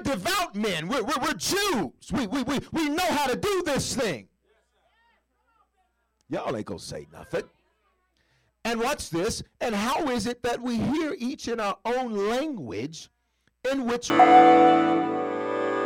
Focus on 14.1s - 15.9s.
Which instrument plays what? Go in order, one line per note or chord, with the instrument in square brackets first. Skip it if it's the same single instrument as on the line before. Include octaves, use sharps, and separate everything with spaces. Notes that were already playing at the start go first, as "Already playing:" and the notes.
Already playing: [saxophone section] A2 E3 B3 D4
[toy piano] F#5
[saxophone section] A2 G3 B3 D4